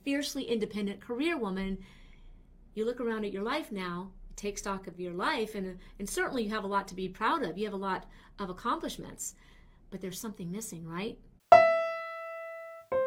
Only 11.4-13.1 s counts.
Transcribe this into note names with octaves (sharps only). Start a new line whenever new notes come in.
E5
C5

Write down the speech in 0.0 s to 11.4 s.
fiercely independent career woman, you look around at your life now, take stock of your life, and, and certainly you have a lot to be proud of. You have a lot of accomplishments, but there's something missing, right?